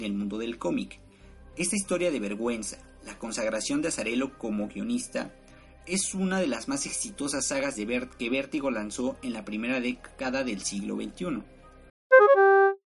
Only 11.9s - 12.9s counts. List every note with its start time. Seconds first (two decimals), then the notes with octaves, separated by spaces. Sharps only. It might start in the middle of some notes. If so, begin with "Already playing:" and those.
12.12 C5
12.20 G#4
12.28 C#5
12.36 G4